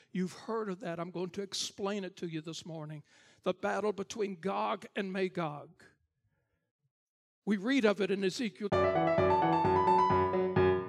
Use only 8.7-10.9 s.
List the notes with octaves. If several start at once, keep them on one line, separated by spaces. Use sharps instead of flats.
F#2 D5
E5
E3 F#5
E5
F#2 D5
A5
E3 F#5
A5
F#2 A5
B5
F#3 A5
B5
F#2
F#3
F#2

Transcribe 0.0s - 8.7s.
You've heard of that. I'm going to explain it to you this morning. The battle between Gog and Magog. We read of it in Ezekiel